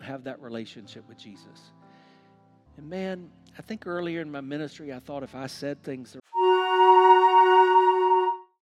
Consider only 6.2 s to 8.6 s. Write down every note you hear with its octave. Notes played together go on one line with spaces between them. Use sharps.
F#4 A#5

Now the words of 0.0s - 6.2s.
have that relationship with Jesus. And man, I think earlier in my ministry, I thought if I said things the